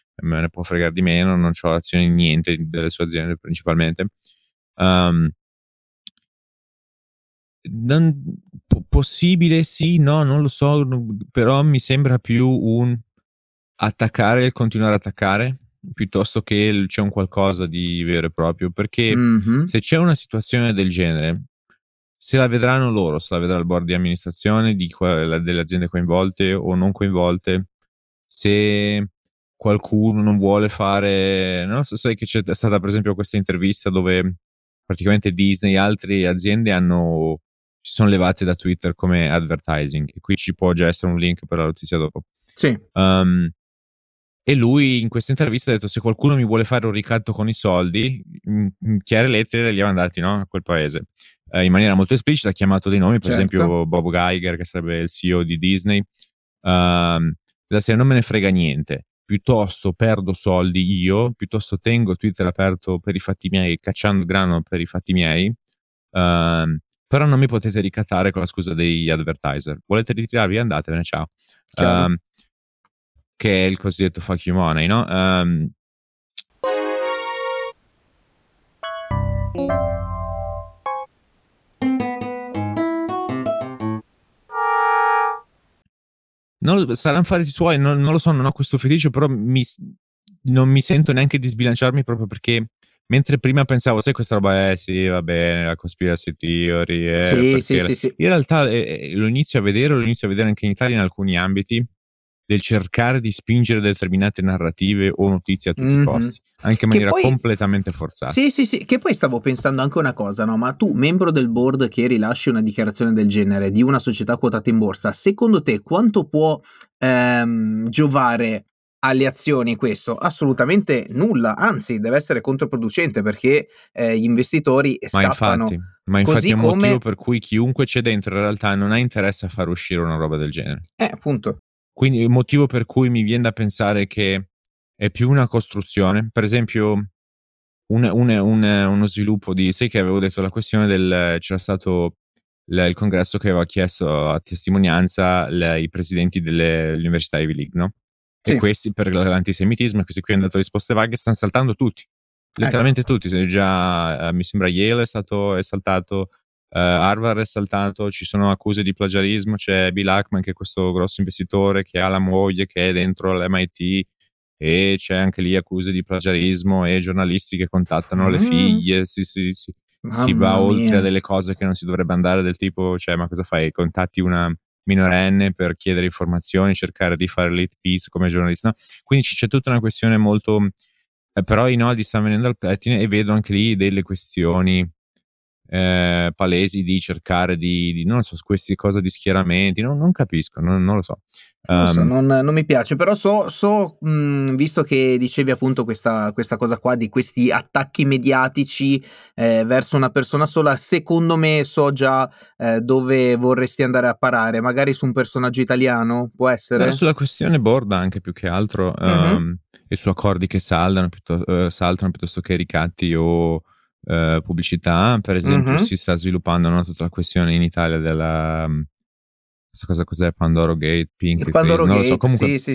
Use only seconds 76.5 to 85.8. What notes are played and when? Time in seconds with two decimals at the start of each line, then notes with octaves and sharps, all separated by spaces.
76.64 D#4 F#4 G#4 C5
77.01 A#4 A#5 C#6
78.83 E5 C#6 F#6 G#6
79.11 G1 C2 G2 D5 B5
79.55 F3 C#4
79.68 G1 F2 D5 E5 G5 C6
80.86 C5 G#5 C#6
81.82 C4
82.00 B3
82.21 B3
82.54 G#2
82.76 E4
83.09 F#4
83.29 C3
83.46 E5
83.61 C3
83.80 A2
84.53 A4 A#4 G5 G#5 D6